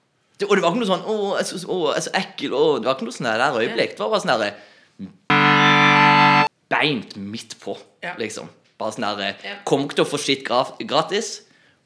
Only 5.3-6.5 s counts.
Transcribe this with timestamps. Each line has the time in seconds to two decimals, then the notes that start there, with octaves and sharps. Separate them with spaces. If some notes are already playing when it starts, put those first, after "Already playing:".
Already playing: D3 G3 B3 D4
5.56 D6
5.94 A5